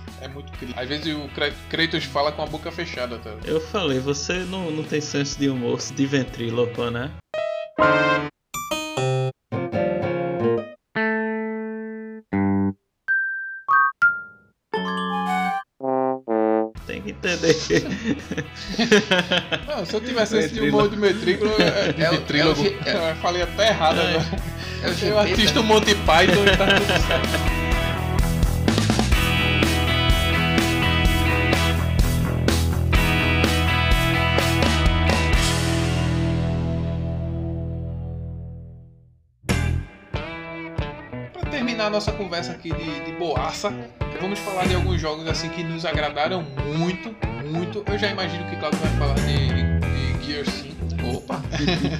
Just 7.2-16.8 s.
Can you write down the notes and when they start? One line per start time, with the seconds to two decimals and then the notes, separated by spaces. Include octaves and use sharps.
7.34 D#5 E5
7.78 E2 D3 D#4 C5 C6 F6
8.54 D6
8.71 D#4
8.97 C3
9.52 C3 D#3 F3
9.72 D#2 F3 G3 D4
10.01 D#2 C#3 F3
10.40 A#2 A#3
10.57 D#5
10.96 A3
12.33 G2
13.08 G6
13.69 C#6 D#6 G6
14.02 F6
14.74 F#2 A4 A6 G7
14.85 C6 D6 G#6
14.97 D6 F#7 G7
15.11 G#5
15.27 F#5
15.45 G5 G6
15.82 C3
16.28 A2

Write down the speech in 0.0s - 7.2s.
é muito crítico. Às vezes o Kra- Kratos fala com a boca fechada, tá? Eu falei, você não, não tem senso de humor de ventríloco, né?